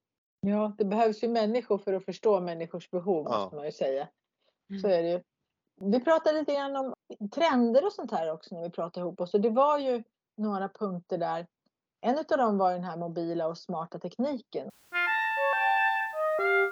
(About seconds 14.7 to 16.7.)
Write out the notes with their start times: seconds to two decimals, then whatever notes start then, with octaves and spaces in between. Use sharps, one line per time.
14.94 F4
15.07 A5 A#6
15.37 C#5
15.53 G5
16.13 D#5
16.39 G4 F5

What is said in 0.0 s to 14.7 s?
Ja, det behövs ju människor för att förstå människors behov ja. måste man ju säga. Så är det ju. Vi pratade lite grann om trender och sånt här också när vi pratade ihop oss. Och det var ju några punkter där. En av dem var den här mobila och smarta tekniken.